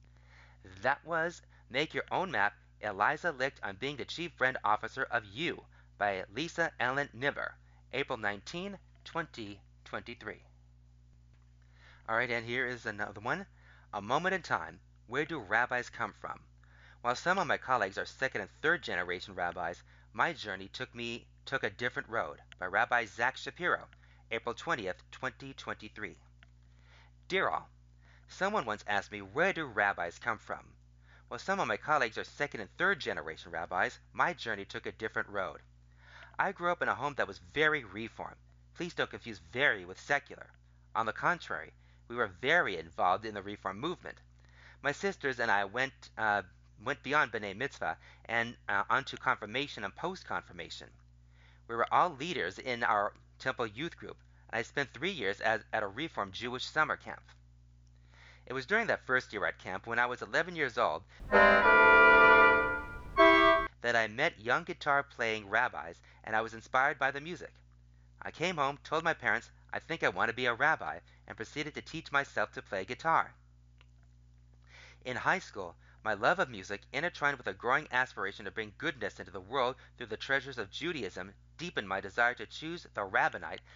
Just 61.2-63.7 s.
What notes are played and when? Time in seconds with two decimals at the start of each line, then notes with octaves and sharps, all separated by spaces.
61.32 G2 G#3 C4
61.62 C2 A3 D4 B4 F5 D6
63.17 E4 G4 C#6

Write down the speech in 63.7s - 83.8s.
that I met young guitar playing rabbis, and I was inspired by the music. I came home, told my parents I think I want to be a rabbi, and proceeded to teach myself to play guitar. In high school, my love of music, intertwined with a growing aspiration to bring goodness into the world through the treasures of Judaism, deepened my desire to choose the rabbinate